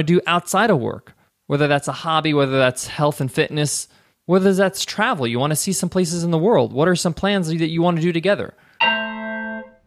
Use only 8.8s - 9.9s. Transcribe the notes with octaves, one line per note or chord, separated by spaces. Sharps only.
A3 C5 E5 A#5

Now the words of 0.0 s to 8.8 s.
do outside of work, whether that's a hobby, whether that's health and fitness, whether that's travel. You want to see some places in the world. What are some plans that you want to do together?